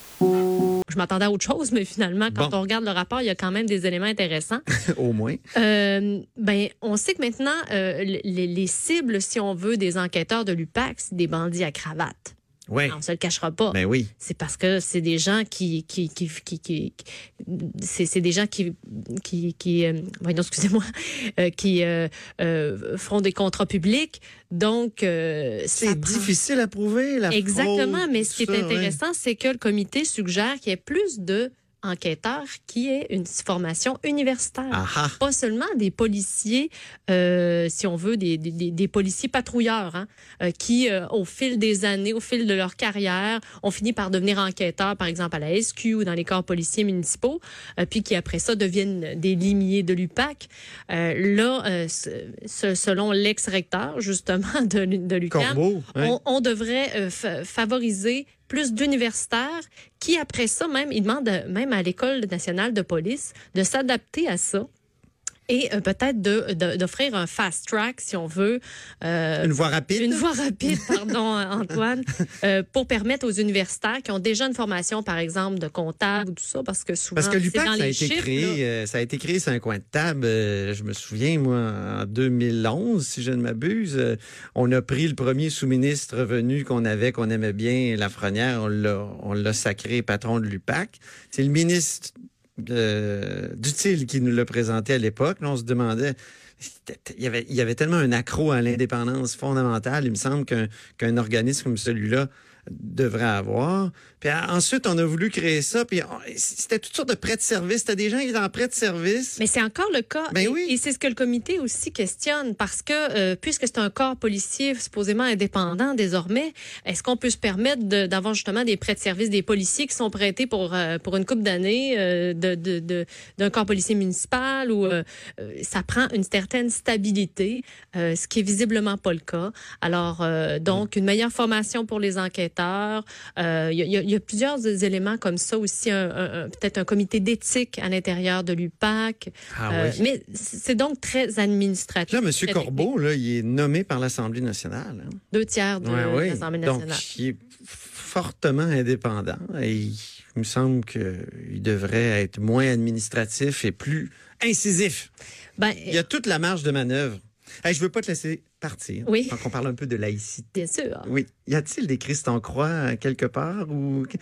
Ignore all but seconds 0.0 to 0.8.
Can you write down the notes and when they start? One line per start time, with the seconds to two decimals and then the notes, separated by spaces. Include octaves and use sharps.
0.21 F#3
0.59 F#3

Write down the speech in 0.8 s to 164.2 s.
je m'attendais à autre chose mais finalement quand Bon. on regarde le rapport, il y a quand même des éléments intéressants. Au moins. Euh, ben, on sait que maintenant, euh, les, les cibles, si on veut, des enquêteurs de l'UPAC, c'est des bandits à cravate. Oui. On se le cachera pas. Ben oui. C'est parce que c'est des gens qui qui qui qui, qui- c'est des gens qui qui qui euh, voyons, excusez-moi euh, qui euh, euh, font des contrats publics donc euh, C'est prend- difficile à prouver, la Exactement, fraude, mais ce qui est ça, ouais. intéressant, c'est que le comité suggère qu'il y ait plus de enquêteurs qui aient une formation universitaire. Ah ah. Pas seulement des policiers, euh, si on veut, des, des, des- policiers patrouilleurs, hein, euh, qui, euh, au fil des années, au fil de leur carrière, ont fini par devenir enquêteurs, par exemple à la SQ ou dans les corps policiers municipaux, euh, puis qui après ça deviennent des limiers de l'UPAC. Euh, là, euh, ce- selon l'ex-recteur justement de, de l'UQAM, on, on devrait euh, fa- favoriser plus d'universitaires qui, après ça, même, ils demandent euh, même à l'École nationale de police de s'adapter à ça et euh, peut-être de- de- d'offrir un fast track, si on veut. euh, Une voie rapide. une voie rapide, pardon, Antoine, euh, pour permettre aux universitaires qui ont déjà une formation, par exemple, de comptable ou tout ça, parce que souvent, Parce que c'est l'UPAC, dans ça a été chiffres, créé, euh, ça a été créé sur un coin de table. euh, je me souviens, moi, en 2011, si je ne m'abuse, euh, on a pris le premier sous-ministre revenu qu'on avait, qu'on aimait bien, Lafrenière, on l'a, on l'a sacré patron de l'UPAC. C'est le ministre d'utile qui nous l'a présenté à l'époque. On se demandait, il y avait, tellement un accro à l'indépendance fondamentale. Il me semble qu'un organisme comme celui-là devrait avoir. Puis ensuite, on a voulu créer ça, puis c'était toutes sortes de prêts de service. C'était des gens qui étaient en prêt de service. Mais c'est encore le cas. Ben et, oui. et c'est ce que le comité aussi questionne parce que euh, puisque c'est un corps policier supposément indépendant désormais, est-ce qu'on peut se permettre de- d'avoir justement des prêts de service des policiers qui sont prêtés pour euh, pour une couple d'années euh, de de- de- d'un corps policier municipal ou euh, euh, ça prend une certaine stabilité, euh, ce qui est visiblement pas le cas. Alors euh, donc une meilleure formation pour les enquêteurs. Euh, Il y, a, y y plusieurs éléments comme ça aussi, un- un- un- peut-être un comité d'éthique à l'intérieur de l'UPAC. Ah Euh, oui. Mais c'est donc très administratif. Là, M. Corbeau, là, il est nommé par l'Assemblée nationale. hein. Deux tiers de Ouais, oui. l'Assemblée Donc, nationale. il est fortement indépendant et il me semble qu'il devrait être moins administratif et plus incisif. Ben, Il y a toute la marge de manœuvre. Hey, je veux pas te laisser partir. Oui. Donc, on parle un peu de laïcité. bien sûr. Oui. Y a-t-il des Christ en croix euh, quelque part ou